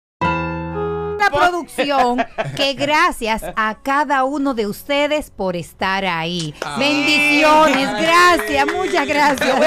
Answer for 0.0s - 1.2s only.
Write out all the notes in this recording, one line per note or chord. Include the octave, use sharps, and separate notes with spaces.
E2 C5 A5 B5 F6
G#4